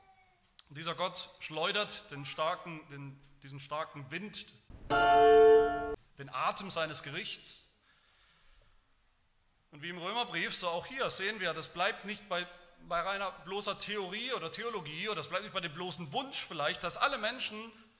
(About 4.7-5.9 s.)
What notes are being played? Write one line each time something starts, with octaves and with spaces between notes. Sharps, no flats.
A3 D4 A4 F5 F6